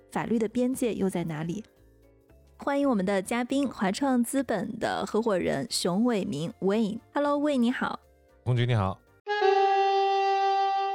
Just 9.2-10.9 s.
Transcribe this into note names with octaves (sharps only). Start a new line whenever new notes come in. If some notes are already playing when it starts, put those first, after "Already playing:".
G#4
G4